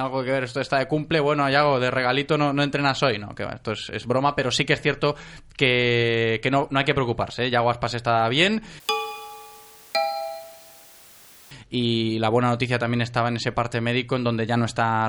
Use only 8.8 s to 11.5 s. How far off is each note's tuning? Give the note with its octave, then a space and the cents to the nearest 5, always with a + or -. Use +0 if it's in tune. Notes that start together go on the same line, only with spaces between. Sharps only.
A4 +0 G#5 +0 D6 -20
E5 +0 G5 +45 E6 +15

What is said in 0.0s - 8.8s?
algo que ver esto está de cumple, bueno, Yago, de regalito no, no entrenas hoy, ¿no? Que esto es, broma, pero sí que es cierto que, que no, no hay que preocuparse, ¿eh? Yago Aspas está bien